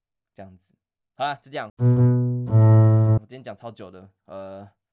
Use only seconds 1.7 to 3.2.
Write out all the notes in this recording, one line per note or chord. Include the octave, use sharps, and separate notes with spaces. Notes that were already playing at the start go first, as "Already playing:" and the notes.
B2
A2